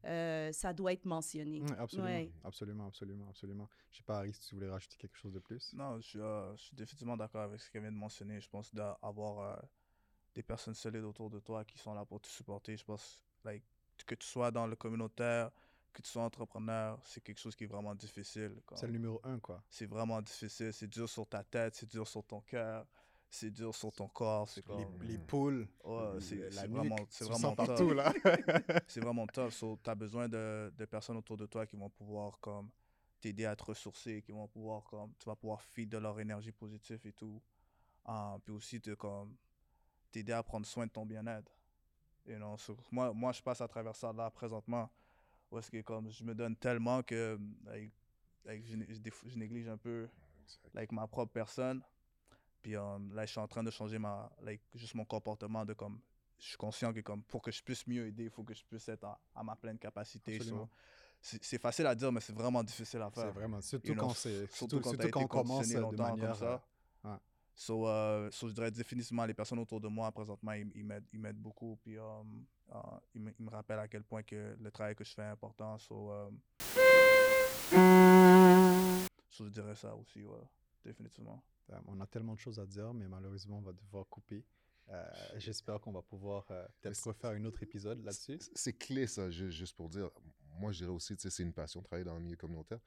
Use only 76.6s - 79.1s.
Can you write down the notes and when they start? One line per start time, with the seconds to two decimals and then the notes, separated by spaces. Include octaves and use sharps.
76.78 C5
77.73 F#3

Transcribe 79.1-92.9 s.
so je dirais ça aussi, ouais, définitivement. On a tellement de choses à dire, mais malheureusement, on va devoir couper. Euh, j'espère qu'on va pouvoir euh, peut-être refaire un autre épisode là-dessus. C'est clé, ça, juste pour dire. Moi, je dirais aussi, tu sais, c'est une passion, de travailler dans le milieu communautaire,